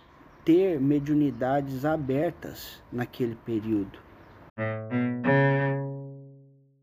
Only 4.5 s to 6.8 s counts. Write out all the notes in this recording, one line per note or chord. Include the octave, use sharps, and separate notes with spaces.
A2
B2
C#3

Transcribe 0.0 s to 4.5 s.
ter mediunidades abertas naquele período.